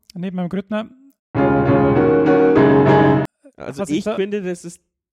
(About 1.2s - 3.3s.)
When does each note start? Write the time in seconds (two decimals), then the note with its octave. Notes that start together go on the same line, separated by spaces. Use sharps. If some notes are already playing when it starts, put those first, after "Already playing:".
1.35 D#2 C#3 G#3 C#4 F4
1.65 D#2 C#3 G#3 C#4 F4
1.95 D#3 A#3 C#4 F#4
2.25 D#3 A#3 C#4 F#4
2.55 F#2 C#3 G#3 D#4 G#4
2.86 F#2 C#3 G#3 D#4 G#4